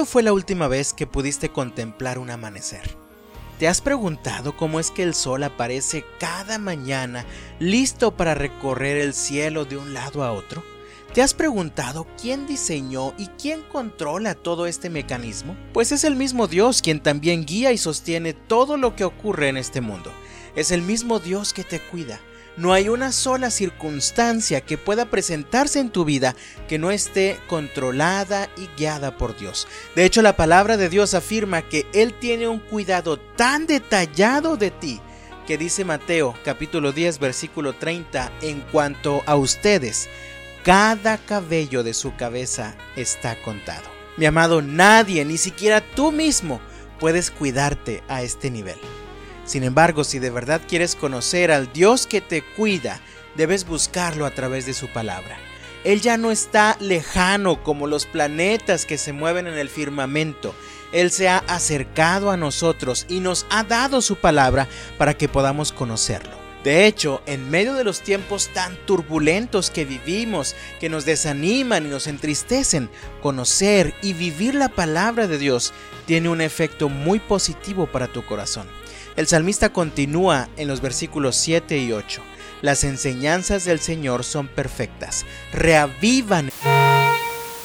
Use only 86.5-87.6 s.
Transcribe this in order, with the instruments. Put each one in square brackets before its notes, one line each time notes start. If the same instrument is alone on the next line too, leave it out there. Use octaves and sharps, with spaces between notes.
[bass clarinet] C#3 [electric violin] A#4